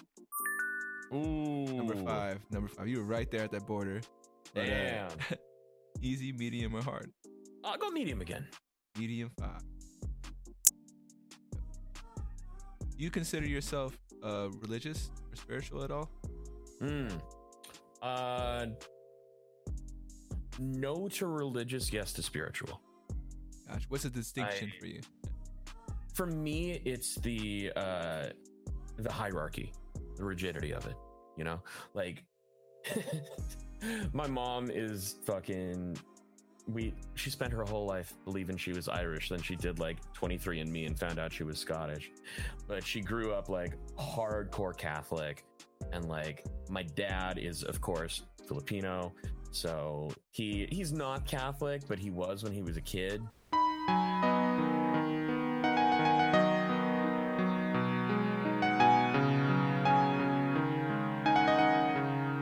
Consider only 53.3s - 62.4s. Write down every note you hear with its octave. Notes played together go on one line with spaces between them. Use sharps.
D#4 B5
F#3 G#5
B3 D#5
D#3
D#3
B3
D#4 F#5
G#5
F#5
D#3
G#5
F#5
F#3 D#5
B3
D#4
F#3
B2
G#3
D#4
F#5
B2 G#5
C#3
F#3
C#4 G#5
C#3
D#3
G#3
D#4 G#5
F#5
D#5
D#3 F#5
C#3